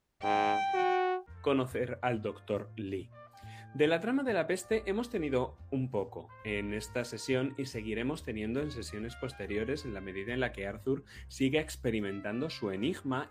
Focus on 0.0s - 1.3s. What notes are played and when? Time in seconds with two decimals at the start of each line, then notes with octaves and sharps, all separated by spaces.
0.23 G#2 G5
0.74 F#4